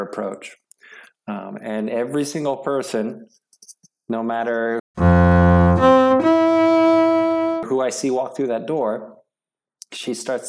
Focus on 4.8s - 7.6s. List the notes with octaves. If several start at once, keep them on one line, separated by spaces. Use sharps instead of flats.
F2
C4
E4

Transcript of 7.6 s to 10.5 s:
who I see walk through that door, she starts